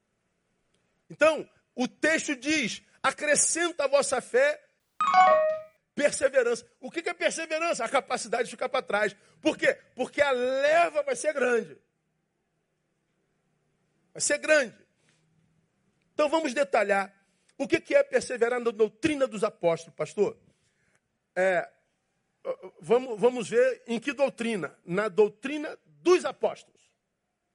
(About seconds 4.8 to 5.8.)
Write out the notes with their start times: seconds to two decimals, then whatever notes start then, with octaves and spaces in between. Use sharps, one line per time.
5.01 D#6
5.07 C#6
5.14 F#5
5.20 C#6
5.27 D#5